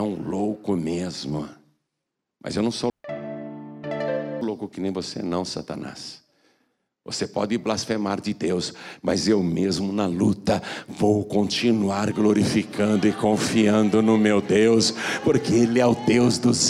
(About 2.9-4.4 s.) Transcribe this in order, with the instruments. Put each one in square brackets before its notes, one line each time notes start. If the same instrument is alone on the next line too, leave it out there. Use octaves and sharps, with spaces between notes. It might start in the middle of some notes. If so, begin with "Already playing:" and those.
[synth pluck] D5
[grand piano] D3 A3 D4 F4 A4 [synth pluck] E5
[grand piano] D3 A3 D4 F4 A4 [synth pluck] D5
[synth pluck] E5
D5
C5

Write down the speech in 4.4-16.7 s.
louco que nem você, não, Satanás. Você pode blasfemar de Deus, mas eu mesmo na luta vou continuar glorificando e confiando no meu Deus, porque Ele é o Deus dos